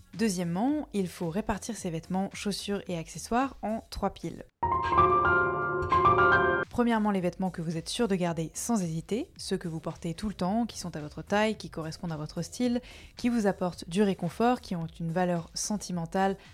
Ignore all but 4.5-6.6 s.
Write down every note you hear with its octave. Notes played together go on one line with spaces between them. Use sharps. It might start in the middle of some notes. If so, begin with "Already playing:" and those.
A#5
C6
C6
D6
F6
C6
D6
F6
G6